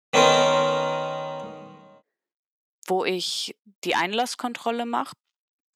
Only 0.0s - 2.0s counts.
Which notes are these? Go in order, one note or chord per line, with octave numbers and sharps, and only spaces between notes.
D#3 B3 C#4 D#4 F4 A#4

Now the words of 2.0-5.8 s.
wo ich die Einlasskontrolle mache.